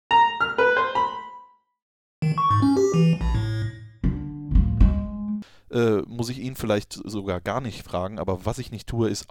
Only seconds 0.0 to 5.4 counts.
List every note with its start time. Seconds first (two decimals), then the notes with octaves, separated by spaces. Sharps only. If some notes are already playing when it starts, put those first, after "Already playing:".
0.11 A#5
0.41 F6
0.58 B4
0.77 C5
0.95 B5
2.22 D#3
2.38 C#6
2.51 G#2
2.62 C#4
2.77 G4
2.94 E3
3.21 A#1
3.35 A2
4.04 D3
4.51 A2 F3
4.80 G#3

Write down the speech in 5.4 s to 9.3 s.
äh, muss ich ihn vielleicht sogar gar nicht fragen, aber was ich nicht tue, ist